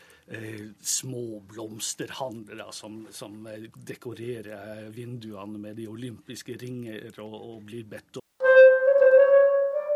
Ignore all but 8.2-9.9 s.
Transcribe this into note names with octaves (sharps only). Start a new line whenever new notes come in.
C5
C#5
C5
C#5
D5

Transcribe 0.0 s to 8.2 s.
eh, små blomsterhandlere som, som, dekorerer vinduene med de olympiske ringer og, og, blir bedt